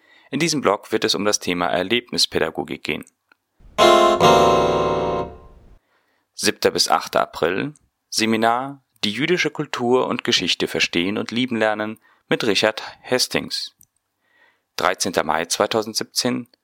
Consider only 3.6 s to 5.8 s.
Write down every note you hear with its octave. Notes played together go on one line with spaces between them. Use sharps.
G#3 A3 C4 F4
A1 D2 A#3 C4